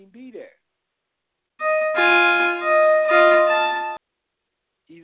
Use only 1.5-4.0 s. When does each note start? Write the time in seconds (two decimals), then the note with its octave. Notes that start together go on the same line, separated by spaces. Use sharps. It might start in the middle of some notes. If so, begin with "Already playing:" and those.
1.61 D#5
1.96 F4 G#5
2.63 D#5
3.07 F4 D#5
3.48 A5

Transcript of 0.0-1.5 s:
even be there.